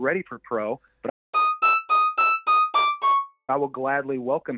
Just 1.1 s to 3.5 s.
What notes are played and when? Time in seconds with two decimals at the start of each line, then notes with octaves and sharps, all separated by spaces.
1.34 D#6
1.63 E6
1.90 D#6
2.18 E6
2.47 D#6
2.75 D6
3.02 C#6